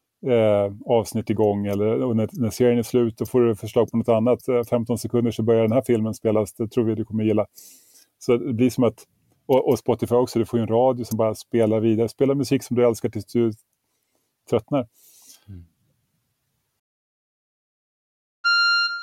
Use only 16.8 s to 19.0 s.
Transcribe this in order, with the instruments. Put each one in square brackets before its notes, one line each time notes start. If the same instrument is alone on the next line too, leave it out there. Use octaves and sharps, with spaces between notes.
[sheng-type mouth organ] F6